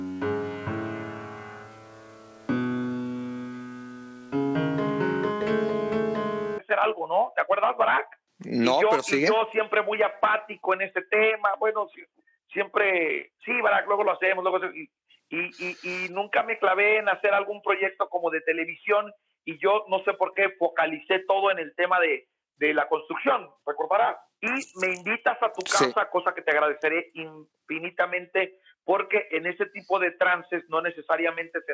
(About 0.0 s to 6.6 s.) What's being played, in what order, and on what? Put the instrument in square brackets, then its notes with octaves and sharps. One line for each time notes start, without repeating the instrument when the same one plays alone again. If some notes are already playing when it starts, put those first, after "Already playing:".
Already playing: [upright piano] F#2
G#2
A2
B2
C#3
D#3
G#3
F#3
G#3
G#3
A3
G#3
A3
G#3